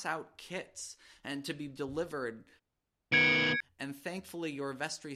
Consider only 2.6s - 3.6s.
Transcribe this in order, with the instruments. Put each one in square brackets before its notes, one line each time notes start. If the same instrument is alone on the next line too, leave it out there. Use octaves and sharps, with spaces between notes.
[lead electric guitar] D#3 B3 [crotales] G#6 C#7 D7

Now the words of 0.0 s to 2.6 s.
out kits and to be delivered.